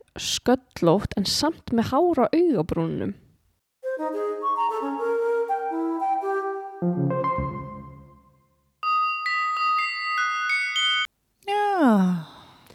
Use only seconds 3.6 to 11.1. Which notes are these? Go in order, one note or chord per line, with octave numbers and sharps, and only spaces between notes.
C5
D#4
G#4
C#6
A#5
A4
C#4
A#4
G5
E4
G5
G4
F3
C#3
C5
C6
C#2
D#6
B6
D#6
C7
F#6
C#7
G7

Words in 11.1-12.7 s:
Já.